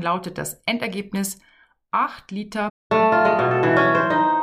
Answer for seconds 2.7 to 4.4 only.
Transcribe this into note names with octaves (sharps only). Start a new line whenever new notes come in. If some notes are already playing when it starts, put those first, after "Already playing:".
A3
F4
G#3
B2
A4
E3
C#4
C5
D#4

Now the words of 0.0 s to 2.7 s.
lautet das Endergebnis 8 Liter